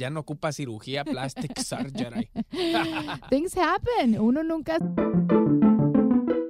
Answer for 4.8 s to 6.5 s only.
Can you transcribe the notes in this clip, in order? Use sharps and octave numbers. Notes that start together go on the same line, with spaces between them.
F3
A3 E4 B4 D5
F3
A3 E4 B4 D5
D3
A3 C4
D3
A3 C4
B3
E4 B4